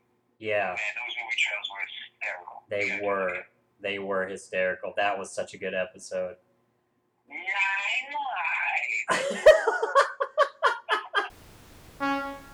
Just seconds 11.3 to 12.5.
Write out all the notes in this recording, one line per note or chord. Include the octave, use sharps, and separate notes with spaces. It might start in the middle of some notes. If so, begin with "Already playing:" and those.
C#4